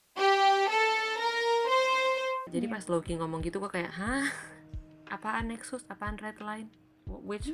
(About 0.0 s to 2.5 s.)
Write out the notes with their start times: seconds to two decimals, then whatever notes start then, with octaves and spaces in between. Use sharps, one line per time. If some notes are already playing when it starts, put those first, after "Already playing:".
0.19 G4
0.69 A4
1.19 A#4
1.69 C5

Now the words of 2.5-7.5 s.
Mhm, jadi iya. pas Loki ngomong gitu kok kayak, hah, apaan nexus, apaan red line, Wh- which